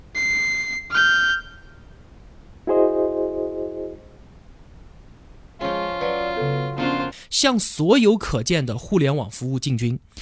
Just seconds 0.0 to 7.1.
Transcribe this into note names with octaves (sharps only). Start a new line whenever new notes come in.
C7
F6 G6
E4 F#4 G#4 C5 D#5
F3 G#3 C#4 F4
F#3 B4 D5
C#3 B3 A4
F3 A#3 B3 C#4 D4 F4 F#4 C5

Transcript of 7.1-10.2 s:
向所有可见的互联网服务进军。